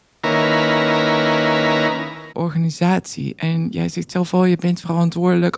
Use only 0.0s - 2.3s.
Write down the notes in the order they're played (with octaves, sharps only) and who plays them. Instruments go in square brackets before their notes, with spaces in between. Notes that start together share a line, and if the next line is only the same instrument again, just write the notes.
[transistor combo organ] D#3 A#3 C#4 E4 A#4 B4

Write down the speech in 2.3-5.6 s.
organisatie. En jij zegt zelf al, je bent verantwoordelijk